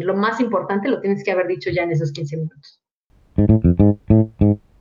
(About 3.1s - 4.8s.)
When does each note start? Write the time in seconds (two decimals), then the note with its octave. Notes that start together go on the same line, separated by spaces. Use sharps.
3.38 G#2
3.49 A2
3.64 F2
3.80 G#2
4.10 A2
4.41 G#2